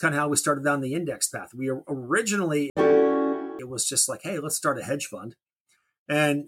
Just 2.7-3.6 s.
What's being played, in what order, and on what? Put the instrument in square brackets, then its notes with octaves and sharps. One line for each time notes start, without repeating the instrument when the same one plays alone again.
[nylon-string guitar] C#4 E4 F#4 G4 A4 D5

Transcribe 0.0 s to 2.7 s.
kind of how we started down the index path we originally